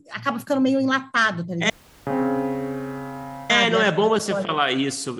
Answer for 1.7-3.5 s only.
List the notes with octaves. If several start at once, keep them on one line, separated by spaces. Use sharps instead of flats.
C#3 C4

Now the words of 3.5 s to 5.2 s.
É, não é bom você falar isso.